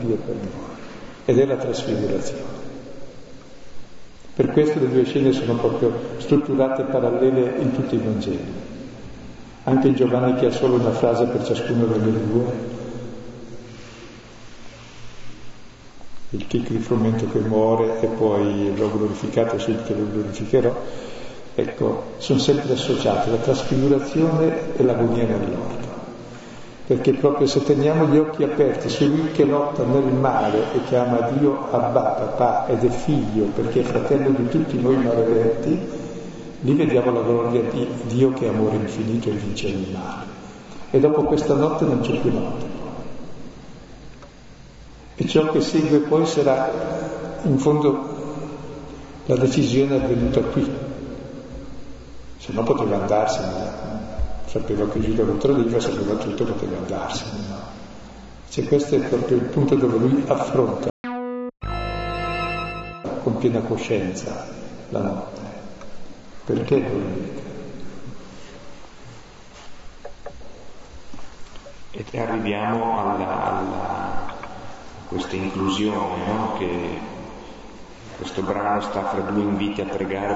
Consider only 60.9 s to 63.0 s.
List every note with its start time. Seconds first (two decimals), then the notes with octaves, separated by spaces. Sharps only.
61.04 B3
61.63 G#1 E3 F4 E6